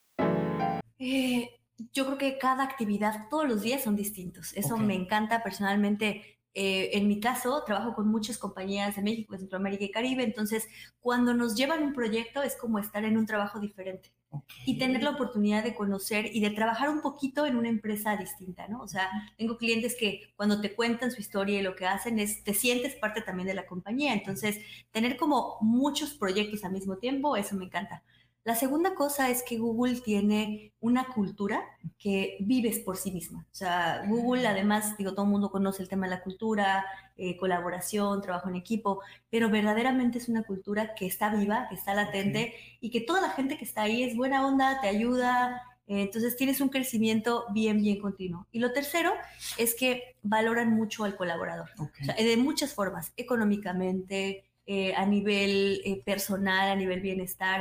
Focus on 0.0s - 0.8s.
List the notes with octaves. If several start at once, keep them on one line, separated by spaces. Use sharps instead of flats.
F#2 C#3 E3 A3 D5 E5
F5 G5